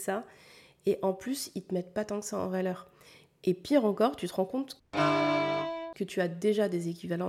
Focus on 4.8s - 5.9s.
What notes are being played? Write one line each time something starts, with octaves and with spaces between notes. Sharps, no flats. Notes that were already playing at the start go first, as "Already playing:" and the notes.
G2 D3 E4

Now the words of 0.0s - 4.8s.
ça et en plus, ils te mettent pas tant que ça en valeur. Et pire encore, tu te rends compte